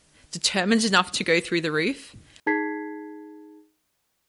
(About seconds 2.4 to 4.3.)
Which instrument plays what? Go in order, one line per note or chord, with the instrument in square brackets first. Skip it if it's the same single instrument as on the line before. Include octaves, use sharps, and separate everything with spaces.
[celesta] D#4 G#4 A5 G#6 B6 C7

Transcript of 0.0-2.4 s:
determined enough to go through the roof,